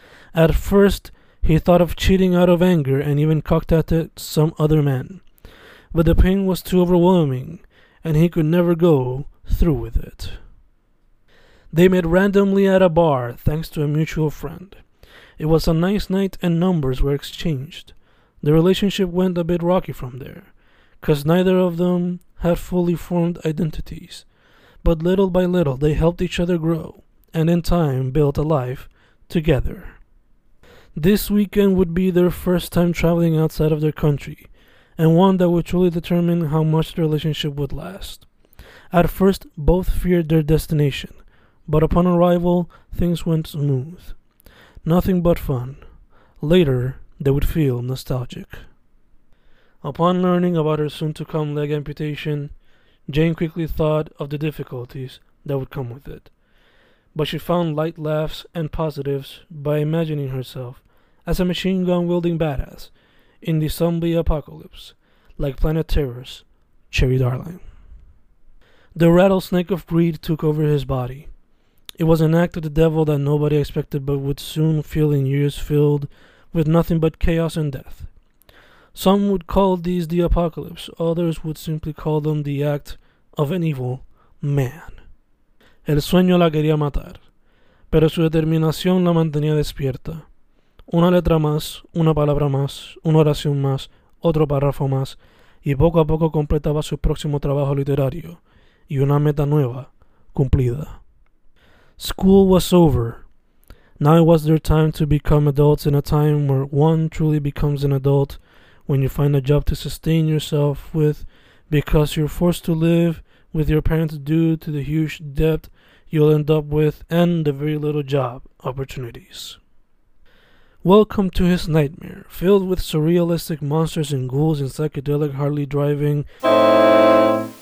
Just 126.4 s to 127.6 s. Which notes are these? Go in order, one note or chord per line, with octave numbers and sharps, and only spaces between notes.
A2 C4 D#4 E4